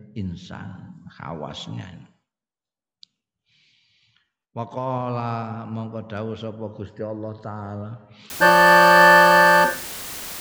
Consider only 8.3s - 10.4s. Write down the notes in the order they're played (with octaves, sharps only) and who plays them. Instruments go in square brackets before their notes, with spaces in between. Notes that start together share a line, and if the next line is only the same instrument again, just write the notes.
[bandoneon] F3 C#5 D5 A5 F#6 G6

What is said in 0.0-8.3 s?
insan khawasnya Waqala mongko dawuh sapa Gusti Allah taala.